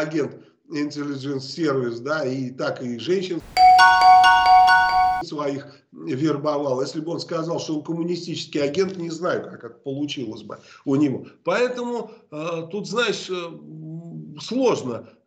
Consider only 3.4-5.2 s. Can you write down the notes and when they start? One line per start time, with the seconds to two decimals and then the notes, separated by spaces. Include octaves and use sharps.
3.57 F#5
3.79 A#5 C#6 F#6
4.01 F#5
4.24 A#5 C#6 F#6
4.46 F#5
4.67 A#5 C#6 F#6
4.89 F#5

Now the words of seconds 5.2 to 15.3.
своих вербовал. Если бы он сказал, что он коммунистический агент, не знаю, как это получилось бы у него. Поэтому э, тут, знаешь, э, сложно